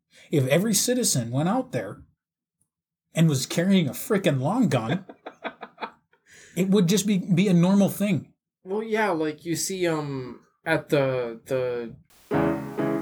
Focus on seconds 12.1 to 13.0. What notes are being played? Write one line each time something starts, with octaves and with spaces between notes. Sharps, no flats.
E2 C#3 E3 G#3
C#3 E3 G#3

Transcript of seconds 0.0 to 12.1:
If every citizen went out there and was carrying a freaking long gun, it would just be, be a normal thing. Well, yeah, like you see um at the the